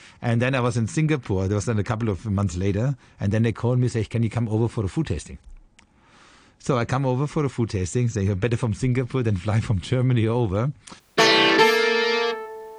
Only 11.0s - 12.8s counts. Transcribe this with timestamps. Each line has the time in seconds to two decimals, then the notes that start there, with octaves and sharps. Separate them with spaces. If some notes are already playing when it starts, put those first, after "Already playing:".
11.18 E3 G3 A3
11.59 A#3 A4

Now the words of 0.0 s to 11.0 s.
And then I was in Singapore. There was then a couple of months later. And then they called me, say, can you come over for a food tasting? So I come over for a food tasting. Say, you're better from Singapore than fly from Germany over.